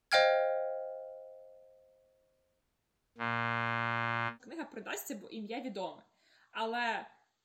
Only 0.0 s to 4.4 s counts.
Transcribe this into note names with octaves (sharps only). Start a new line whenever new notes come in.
C5 D#5 F5 G5 F6 G#6
A#2